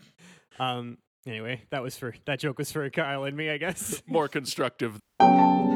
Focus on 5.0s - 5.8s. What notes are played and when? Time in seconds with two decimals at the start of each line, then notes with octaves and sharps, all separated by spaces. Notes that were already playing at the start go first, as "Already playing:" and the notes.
5.20 C#3 F#3 B3 G5
5.39 A5
5.58 C#3 G3 B3